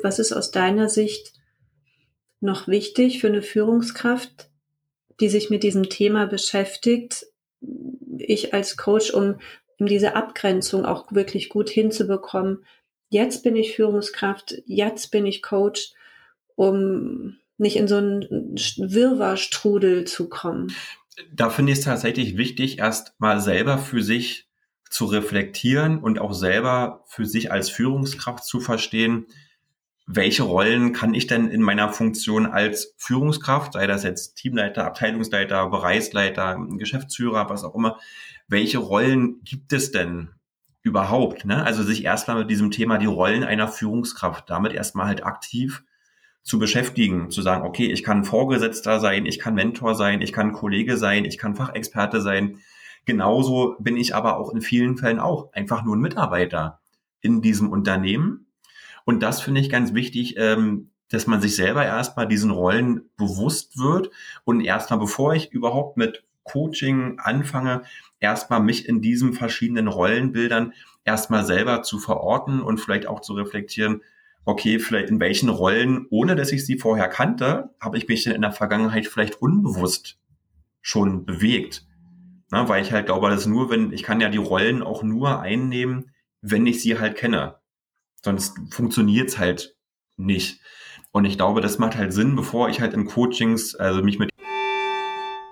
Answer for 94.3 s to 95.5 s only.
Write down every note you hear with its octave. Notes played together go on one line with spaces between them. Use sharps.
G4 A5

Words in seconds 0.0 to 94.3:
Was ist aus deiner Sicht noch wichtig für eine Führungskraft, die sich mit diesem Thema beschäftigt? Ich als Coach, um, um diese Abgrenzung auch wirklich gut hinzubekommen. Jetzt bin ich Führungskraft, jetzt bin ich Coach, um nicht in so einen Wirrwarrstrudel zu kommen. Da finde ich es tatsächlich wichtig, erst mal selber für sich zu reflektieren und auch selber für sich als Führungskraft zu verstehen, welche Rollen kann ich denn in meiner Funktion als Führungskraft, sei das jetzt Teamleiter, Abteilungsleiter, Bereichsleiter, Geschäftsführer, was auch immer, welche Rollen gibt es denn überhaupt? Ne? Also sich erstmal mit diesem Thema die Rollen einer Führungskraft, damit erstmal halt aktiv zu beschäftigen, zu sagen, okay, ich kann Vorgesetzter sein, ich kann Mentor sein, ich kann Kollege sein, ich kann Fachexperte sein, Genauso bin ich aber auch in vielen Fällen auch einfach nur ein Mitarbeiter in diesem Unternehmen. Und das finde ich ganz wichtig, ähm, dass man sich selber erstmal diesen Rollen bewusst wird und erstmal, bevor ich überhaupt mit Coaching anfange, erstmal mich in diesen verschiedenen Rollenbildern erstmal selber zu verorten und vielleicht auch zu reflektieren, okay, vielleicht in welchen Rollen, ohne dass ich sie vorher kannte, habe ich mich denn in der Vergangenheit vielleicht unbewusst schon bewegt. Na, weil ich halt glaube, dass nur, wenn, ich kann ja die Rollen auch nur einnehmen, wenn ich sie halt kenne. Sonst funktioniert's halt nicht. Und ich glaube, das macht halt Sinn, bevor ich halt in Coachings, also mich mit